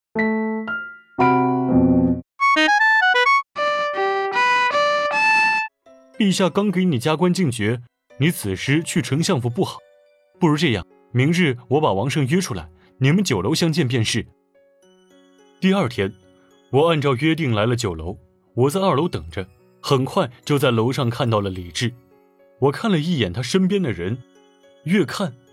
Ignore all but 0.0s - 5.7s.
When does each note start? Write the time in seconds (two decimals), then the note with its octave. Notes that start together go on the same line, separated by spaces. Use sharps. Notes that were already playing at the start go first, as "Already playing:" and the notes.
0.15 A3 B6
0.68 F6
1.18 C3 F#4 F#5 B5 F6 D7
1.69 F2 B2 C4
2.41 C#6
2.57 D#4
2.68 G#5
2.80 A5
3.02 F#5
3.15 B4
3.26 C#6
3.57 D5
3.95 G4
4.34 B4
4.73 D5
5.13 A5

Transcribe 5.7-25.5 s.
：“陛下刚给你加官进爵，你此时去丞相府不好，不如这样，明日我把王胜约出来，你们酒楼相见便是。”第二天，我按照约定来了酒楼，我在二楼等着。很快就在楼上看到了李治，我看了一眼他身边的人，越看